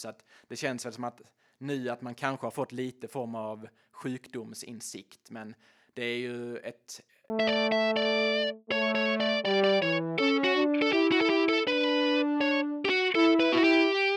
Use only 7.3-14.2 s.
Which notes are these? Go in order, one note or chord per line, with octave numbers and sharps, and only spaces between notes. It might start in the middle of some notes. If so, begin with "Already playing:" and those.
Already playing: A3
E5
D5
E5
D5
A3 C#5
C#5
D5
G3 D5
D5
E3 C#5
C#4 A4
F#4
D4
A4
E4 G4
F#4
A4
G4
A4
D4 B4
C#5
G4
F#4
E4 A4
B4
E4 F#4
G4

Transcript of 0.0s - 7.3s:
Så att det känns väl som att nu att man kanske har fått lite form av sjukdomsinsikt. Men det är ju ett